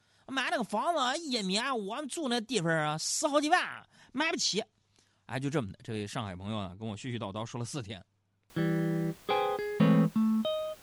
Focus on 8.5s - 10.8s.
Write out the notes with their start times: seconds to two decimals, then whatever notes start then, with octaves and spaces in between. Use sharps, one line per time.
8.56 E3 G3
9.29 G#4 B4 C5 G5 G#5
9.59 G#4
9.80 E3 G#3 A3 C4 B4 C#5
10.16 A3
10.45 D#5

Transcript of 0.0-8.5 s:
买那个房子一米，我们住那地方啊，十好几万，买不起。哎，就这么的，这位上海朋友啊，跟我絮絮叨叨说了四天。